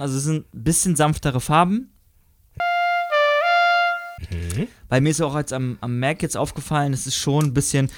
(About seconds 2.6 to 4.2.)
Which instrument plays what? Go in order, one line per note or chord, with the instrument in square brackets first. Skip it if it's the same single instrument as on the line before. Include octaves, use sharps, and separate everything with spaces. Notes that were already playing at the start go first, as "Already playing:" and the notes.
Already playing: [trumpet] F5
D5
F5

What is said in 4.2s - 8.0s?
Bei mir ist auch jetzt am, am Mac jetzt aufgefallen, es ist schon ein bisschen,